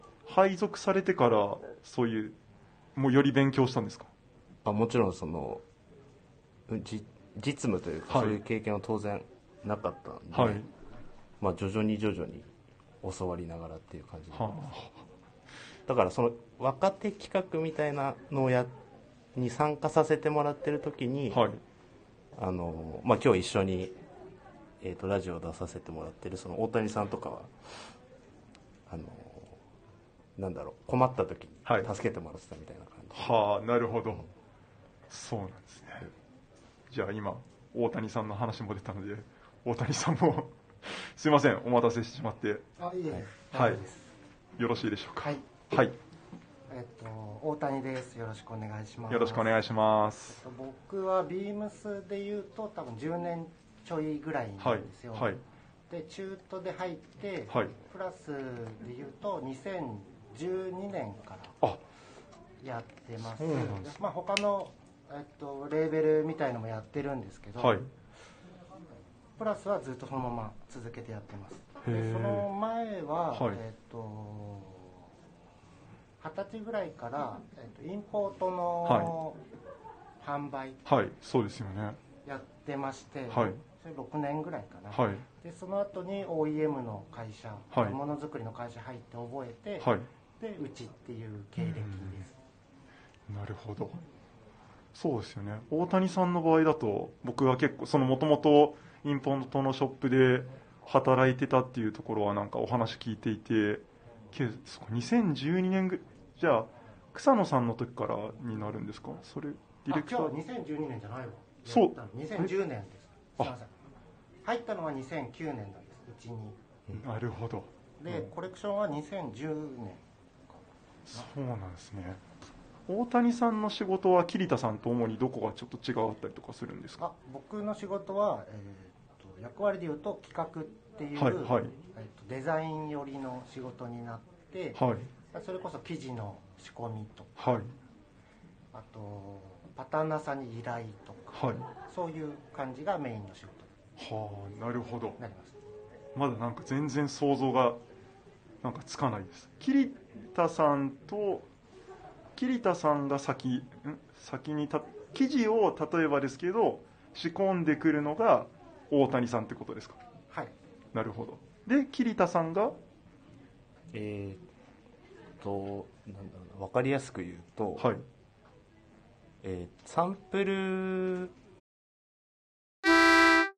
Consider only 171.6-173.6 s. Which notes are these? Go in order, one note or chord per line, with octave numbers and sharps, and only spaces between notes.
E4 G4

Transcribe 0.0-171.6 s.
配属されてからそういうもうより勉強したんですか？あもちろんそのうんじ実務というか、はいそういう経験は当然なかったんで、はい。まあ徐々に徐々に教わりながらっていう感じで。はだからその若手企画みたいなのをやに参加させてもらってる時に、あはいあのまあ、今日一緒に、えー、とラジオを出させてもらってるその大谷さんとかはあのなんだろう困った時にはい。助けてもらってたみたいな感じ、はあなるほど。そうなんですね。じゃあ今大谷さんの話も出たので大谷さんもすいませんお待たせしてしまって。あ、いえいえ、はい。大丈夫です。よろしいでしょうか。はい。はいえっと、大谷です。よろしくお願いします。よろしくお願いします。僕はビームスで言うと多分10年 ちょいぐらいはないんですよ。はい。で、中途で入って、はい。プラス で言うと2012年からあ。やってます。そうなんです。まあ他の、えっと、レーベルみたいのもやってるんですけど、はい。プラスはずっとそのまま続けてやってます。でその前は、はい。えっ、と二十歳ぐらいから、えっとインポートの販売はいそうですよね。やってまして、はい。それ6年ぐらいかな、はい。でその後に OEM の会社、はい。ものづくりの会社入って覚えて、はい。でうちっていう経歴です、なるほど。そうですよね。大谷さんの場合だと僕は結構そのもともとインポートのショップで働いてたっていうところはなんかお話聞いていて けそこ2012年ぐ じゃあ草野さんの時からになるんですか？それ ディレクタあー今日2012年じゃないわ。そう。やったの。2010年です。すあいません 入ったのは2009年なんです。うちに。なるほど。で、コレクションは2010年 そうなんですね。大谷さんの仕事は桐田さんと主にどこがちょっと違かったりとかするんですか？あ僕の仕事は、えー、と役割でいうと企画っていう、はいはい。えー、とデザイン寄りの仕事になって、はいそれこそ生地の仕込みとかはい。あとパターンナさんに依頼とか、はい。そういう感じがメインの仕事はあなるほど。になります。まだなんか全然想像がなんかつかないです。桐田さんと桐田さんが先ん？先にた生地を例えばですけど仕込んでくるのが大谷さんってことですか？はい。なるほど。で桐田さんが？えーっとなんだろうな分かりやすく言うと、はい。えーサンプル